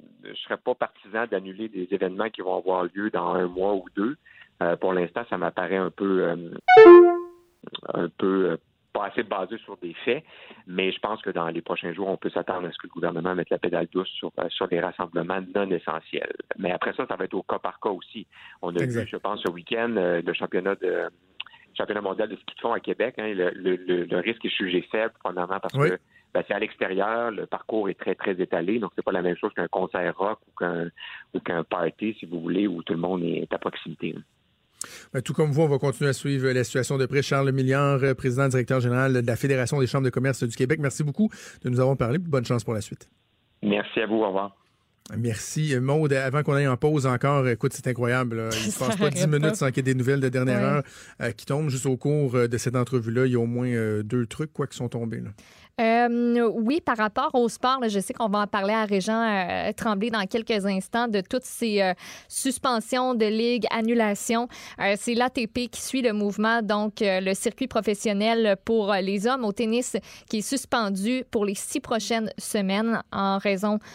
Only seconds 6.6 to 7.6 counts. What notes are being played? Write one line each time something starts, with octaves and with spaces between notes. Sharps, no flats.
F#5
A4
F4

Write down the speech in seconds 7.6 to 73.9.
un peu pas assez basé sur des faits, mais je pense que dans les prochains jours, on peut s'attendre à ce que le gouvernement mette la pédale douce sur, euh, sur des rassemblements non essentiels. Mais après ça, ça va être au cas par cas aussi. On a vu, je pense, ce week-end, euh, le championnat de championnat mondial de ski de fond à Québec. Hein, le, le, risque est jugé faible, premièrement, parce que ben, c'est à l'extérieur, le parcours est très, très étalé, donc c'est pas la même chose qu'un concert rock ou qu'un ou qu'un party, si vous voulez, où tout le monde est à proximité. Ben, tout comme vous, on va continuer à suivre la situation de près. Charles Milliard, euh, président directeur général de la Fédération des chambres de commerce du Québec. Merci beaucoup de nous avoir parlé. Bonne chance pour la suite. Merci à vous. Au revoir. Merci. Maude, avant qu'on aille en pause encore, écoute, c'est incroyable. Il ne se passe pas dix minutes sans qu'il y ait des nouvelles de dernière heure euh, qui tombent. Juste au cours euh, de cette entrevue-là, il y a au moins deux trucs quoi, qui sont tombés. Là. Euh, oui, par rapport au sport, je sais qu'on va en parler à Régent euh, Tremblay dans quelques instants de toutes ces euh, suspensions de ligue, annulations. c'est l'ATP qui suit le mouvement, donc le circuit professionnel pour les hommes au tennis qui est suspendu pour les six prochaines semaines en raison